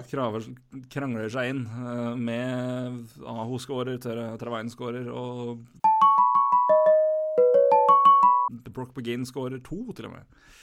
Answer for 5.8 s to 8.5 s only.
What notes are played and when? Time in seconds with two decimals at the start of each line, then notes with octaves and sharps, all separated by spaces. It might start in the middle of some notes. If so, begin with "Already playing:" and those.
5.84 A5
6.02 C#6
6.18 B5
6.35 C#6
6.52 B5
6.69 D#5
6.86 D#5
7.38 B4
7.54 C#5
7.72 A5
7.89 C#6
8.05 C#6
8.23 B5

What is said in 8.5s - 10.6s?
Brock Begin skårer to, til og med.